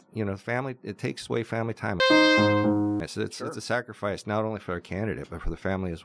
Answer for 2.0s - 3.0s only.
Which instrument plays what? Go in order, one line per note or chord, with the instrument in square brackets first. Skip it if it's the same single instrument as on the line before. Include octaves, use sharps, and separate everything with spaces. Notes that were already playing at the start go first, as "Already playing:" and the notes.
Already playing: [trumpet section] C5
[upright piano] D#4
G#2
G#2